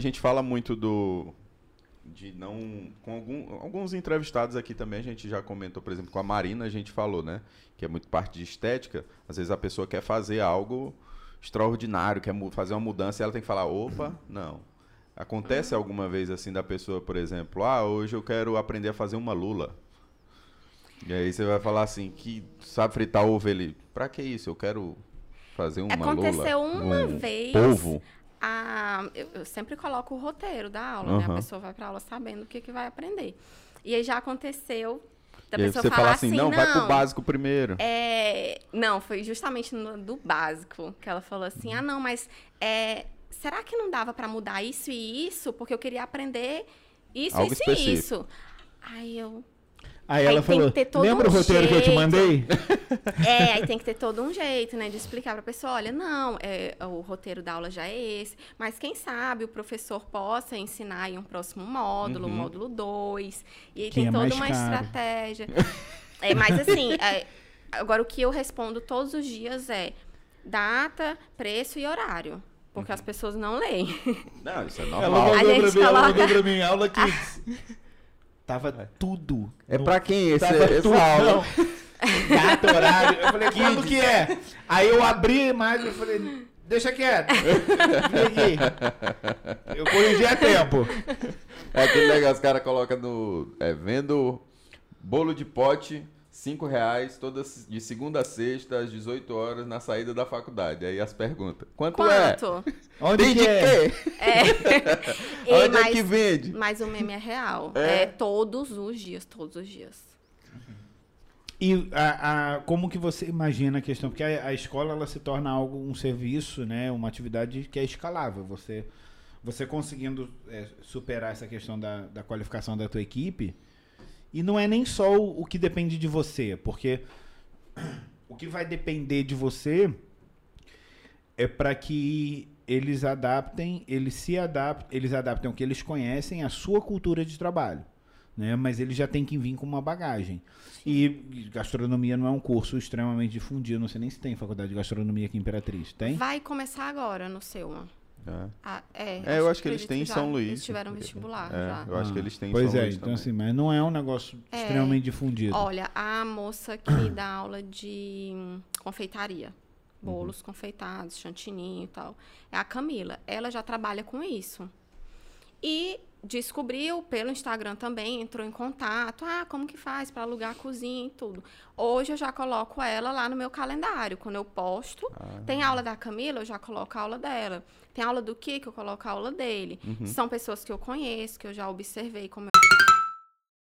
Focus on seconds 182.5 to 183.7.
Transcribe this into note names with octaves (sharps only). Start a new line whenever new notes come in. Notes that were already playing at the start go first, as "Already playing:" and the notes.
E6
C#7
F6
G6
E6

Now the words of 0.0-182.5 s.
gente fala muito do. De não. Com algum- alguns entrevistados aqui também, a gente já comentou, por exemplo, com a Marina, a gente falou, né? Que é muito parte de estética. Às vezes a pessoa quer fazer algo extraordinário, quer fazer uma mudança e ela tem que falar: opa, não. Acontece alguma vez assim da pessoa, por exemplo, ah, hoje eu quero aprender a fazer uma lula. E aí você vai falar assim, que sabe fritar ovo ele. Pra que isso? Eu quero fazer uma lula. Aconteceu uma um vez. Polvo. A- eu, eu sempre coloco o roteiro da aula, né? A pessoa vai pra aula sabendo o que, que vai aprender. E aí já aconteceu da E pessoa você falar fala assim, não, vai pro básico primeiro. É, não, foi justamente no, do básico que ela falou assim: ah, não, mas é, será que não dava pra mudar isso e isso? Porque eu queria aprender isso, Algo isso e específico. isso. Aí eu. Aí Aí ela tem falou, que ter todo lembra um o roteiro que eu te jeito." mandei? É, aí tem que ter todo um jeito, né, de explicar pra pessoa: olha, não, é, o roteiro da aula já é esse, mas quem sabe o professor possa ensinar em um próximo módulo, Uhum. módulo 2. E aí Que tem é toda uma caro. estratégia. É, mas assim, é, agora o que eu respondo todos os dias é data, preço e horário. Porque Uhum. as pessoas não leem. Não, isso é Ela normal. A mandou gente pra mim, ela mandou pra mim, aula kids. Tava tudo. É no- pra quem esse, Tava essa tudo, aula? não. Data, horário. Eu falei, quando que é? Aí eu abri mais e falei, deixa quieto. Peguei. Eu corrigi a tempo. É aquele negócio, os caras colocam no. É, vendo bolo de pote, 5 reais, todas, de segunda a sexta, às 18 horas, na saída da faculdade. Aí as perguntas. Quanto, é? Quanto? Onde Tem que de é? quê? É. Onde é mas- que vende? Mas o meme é real. É? É, todos os dias, todos os dias. E a, a- como que você imagina a questão? Porque a, a escola ela se torna algo, um serviço, né? Uma atividade que é escalável. Você, você conseguindo é, superar essa questão da, da qualificação da tua equipe. E não é nem só o, o que depende de você, porque o que vai depender de você é para que eles adaptem, eles se adaptem, eles adaptem o que eles conhecem à sua cultura de trabalho, né? Mas eles já têm que vir com uma bagagem. E gastronomia não é um curso extremamente difundido, não sei nem se tem faculdade de gastronomia aqui em Imperatriz, tem? Vai começar agora no seu. É. Ah, é, É, eu acho que eles têm em. São Luís. Eles tiveram vestibular É, já. eu acho que eles têm em Pois São é, Luís então também. assim, mas não é um negócio É. extremamente difundido. Olha, a moça que dá aula de hum, confeitaria, bolos confeitados, chantininho e tal, é a Camila. Ela já trabalha com isso. E descobriu pelo Instagram também, entrou em contato. Ah, como que faz para alugar a cozinha e tudo. Hoje eu já coloco ela lá no meu calendário. Quando eu posto, tem aula da Camila, eu já coloco a aula dela. Tem aula do Kiko, eu coloco a aula dele. São pessoas que eu conheço, que eu já observei como